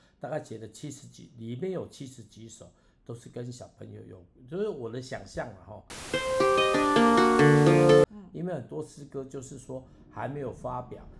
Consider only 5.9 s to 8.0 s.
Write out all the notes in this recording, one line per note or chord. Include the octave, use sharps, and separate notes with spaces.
C5
G4
D#5
D4
A#3
F#4
D3
F3
A4